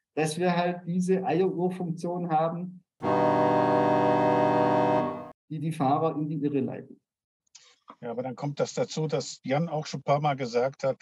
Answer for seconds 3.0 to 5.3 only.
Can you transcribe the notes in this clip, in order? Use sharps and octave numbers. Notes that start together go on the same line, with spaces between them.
G2 B2 D#3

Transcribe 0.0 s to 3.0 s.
dass wir halt diese Eieruhrfunktion haben,